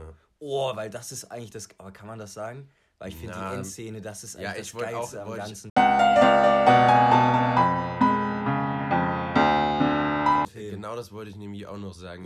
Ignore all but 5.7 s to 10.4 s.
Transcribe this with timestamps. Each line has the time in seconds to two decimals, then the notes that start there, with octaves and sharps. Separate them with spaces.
5.76 C#2 F#5
5.99 F5
6.16 D5
6.21 C#2 F5
6.43 D5
6.66 B2 F#5
6.88 G#5
7.11 B2 A5
7.34 A5
7.57 F2 B5
8.01 G#3 B5
8.46 C#3
8.91 F2
9.36 D2
9.80 D3
10.26 B5